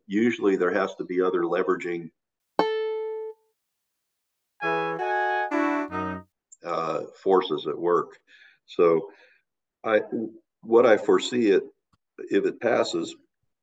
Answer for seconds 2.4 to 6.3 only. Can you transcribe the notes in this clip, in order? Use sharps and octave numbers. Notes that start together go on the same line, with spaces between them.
A4
E3 G#4 B4 C#5 E5 G#5
F#4 A4 D#5 F#5 G#5
D4 E4 F#4
F#2 D#4